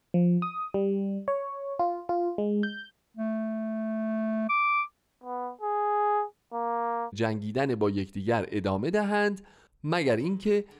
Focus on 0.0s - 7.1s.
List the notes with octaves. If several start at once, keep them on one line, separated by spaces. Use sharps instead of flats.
F3
D#6
G3
C#5
F4
F4
G#3
G6
A3
D6
B3
G#4
A#3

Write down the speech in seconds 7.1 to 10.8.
جنگیدن با یکدیگر ادامه دهند مگر اینکه